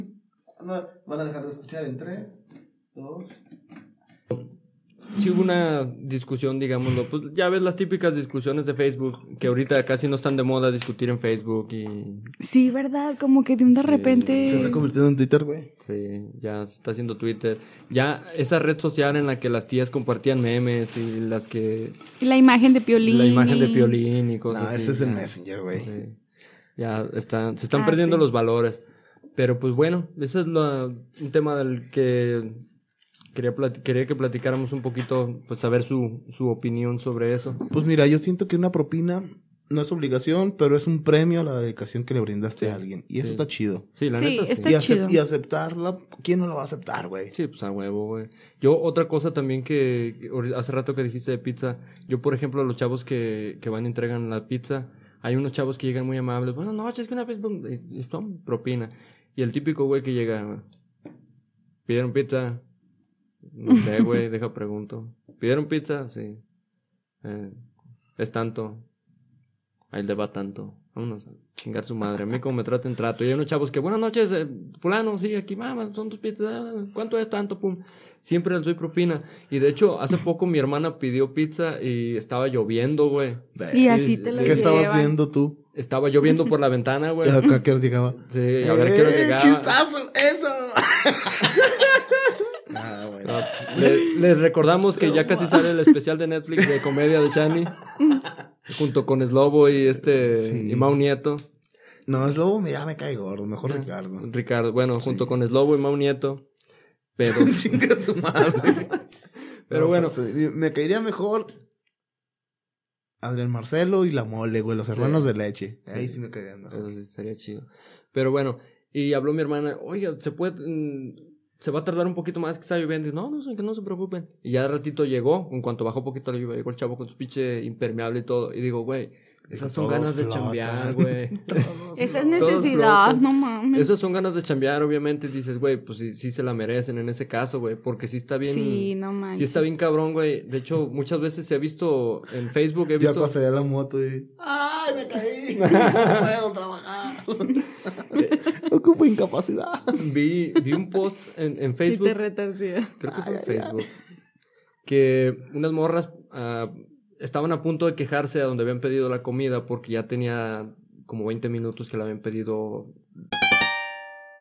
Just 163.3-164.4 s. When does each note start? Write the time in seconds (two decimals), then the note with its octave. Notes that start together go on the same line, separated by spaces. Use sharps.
163.32 G#5
163.42 G5
163.52 D5
163.61 A#5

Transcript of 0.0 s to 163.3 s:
No, van a dejar de escuchar en tres, dos. Sí hubo una discusión, digámoslo, pues ya ves las típicas discusiones de Facebook, que ahorita casi no están de moda discutir en Facebook y Sí, ¿verdad? Como que de un de Sí. repente... Se está convirtiendo en Twitter, güey. sí, ya se está haciendo Twitter. Ya esa red social en la que las tías compartían memes y las que... Y la imagen de Piolín. La imagen de Piolín y No, cosas así. ese es el ya. Messenger, güey. Sí. Ya están, se están Ah, perdiendo sí. los valores. Pero pues bueno, ese es la- un tema del que quería, quería que platicáramos un poquito, pues saber su, su opinión sobre eso. Pues mira, yo siento que una propina no es obligación, pero es un premio a la dedicación que le brindaste Sí, a alguien. Y eso está chido. Sí, la Sí, neta sí. está Y, acep- chido. y aceptarla, ¿quién no la va a aceptar, güey? Sí, pues a huevo, güey. Yo, otra cosa también que, hace rato que dijiste de pizza, yo, por ejemplo, los chavos que, que van y entregan la pizza, hay unos chavos que llegan muy amables, buenas noches, que una pizza, y son propina. Y el típico güey que llega, ¿pidieron pizza? No sé, güey, deja pregunto. ¿Pidieron pizza? Sí. Eh, es tanto. Ahí le va tanto. Vámonos a chingar su madre. A mí como me traten trato. Y hay unos chavos que, buenas noches, eh, fulano, sí, aquí, mamá, son tus pizzas. ah, ¿Cuánto es tanto? Pum. Siempre les doy propina. Y de hecho, hace poco mi hermana pidió pizza y estaba lloviendo, güey. Y Sí, así sí. te lo ¿Qué ¿Qué estabas haciendo tú? Estaba lloviendo por la ventana, güey. ¿A qué hora llegaba? Sí, a ver qué hora ¡Eh, llegaba. ¡Chistazo! ¡Eso! Le- les recordamos que ya casi sale el especial de Netflix de comedia de Chani. junto con Slobo y este Sí. y Mau Nieto. No, es lobo, ya me cae gordo. Mejor Ricardo. Ricardo, bueno, junto con Slobo y Mau Nieto. Pero, Chinga tu madre. pero No, bueno, pues, me caería mejor Adrián Marcelo y la mole, güey, los hermanos de leche. Ahí sí me caerían mejor. eso sí estaría chido. Pero bueno, y habló mi hermana, oiga, se puede, mm, se va a tardar un poquito más que está lloviendo. Y, no, no, que no se preocupen. Y ya de ratito llegó, en cuanto bajó un poquito la lluvia, llegó el chavo con su pinche impermeable y todo. Y digo, güey, esas son ganas de chambear, güey. Esa es necesidad, no mames. Esas son ganas de chambear, obviamente. y Dices, güey, pues sí, sí se la merecen en ese caso, güey. Porque sí está bien. Sí, no manches. Sí está bien cabrón, güey. De hecho, muchas veces se ha visto en Facebook, he Ya visto... pasaría la moto y. ¡Ay, me caí! No puedo trabajar. Ocupo incapacidad. Vi, vi un post en, en Sí Facebook. te retorcía. creo que fue en Facebook, que unas morras ah, estaban a punto de quejarse a donde habían pedido la comida porque ya tenía como 20 minutos que la habían pedido